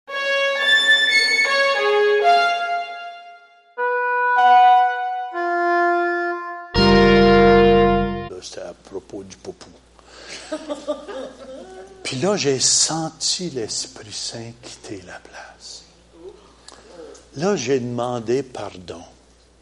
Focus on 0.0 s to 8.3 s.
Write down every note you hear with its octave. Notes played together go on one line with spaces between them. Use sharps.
C#5
A6
C#7
C#5
G#4
F5
B4
F#5
F4
F#1 G3 F4 A#4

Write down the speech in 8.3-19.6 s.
là. C'était à propos du poupou. Puis là, j'ai senti l'Esprit Saint quitter la place. Là, j'ai demandé pardon